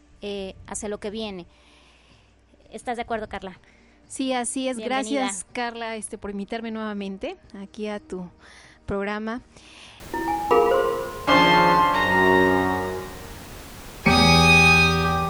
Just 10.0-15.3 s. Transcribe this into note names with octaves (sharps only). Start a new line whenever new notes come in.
E4
G#5
F4 G#4 A#4 F5 B5
C5 C6
D#2 C#3 F3 C#4 D4 C5 A5 C6
F#2 A#5
E2 G4 G#5 D#6 C#7 D#7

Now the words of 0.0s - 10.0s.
eh, hacia lo que viene. ¿Estás de acuerdo, Carla? Sí, así es. Bienvenida. Gracias, Carla, este, por invitarme nuevamente aquí a tu programa.